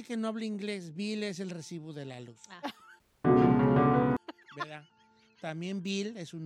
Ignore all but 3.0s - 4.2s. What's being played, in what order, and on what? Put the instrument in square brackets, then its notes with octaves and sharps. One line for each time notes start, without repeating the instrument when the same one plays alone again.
[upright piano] C#2 B2 F#3 [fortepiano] D3
[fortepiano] F3
C#3
D3
B3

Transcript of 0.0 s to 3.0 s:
que no habla inglés, bill es el recibo de la luz. Ah.